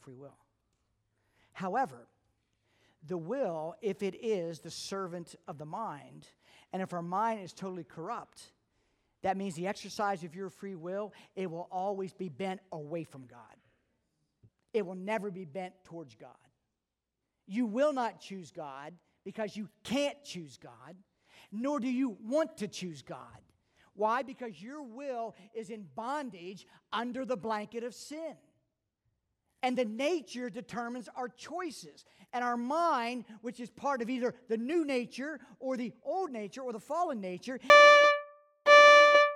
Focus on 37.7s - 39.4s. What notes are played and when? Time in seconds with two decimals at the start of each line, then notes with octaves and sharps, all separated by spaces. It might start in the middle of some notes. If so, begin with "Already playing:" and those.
Already playing: D5
38.68 D5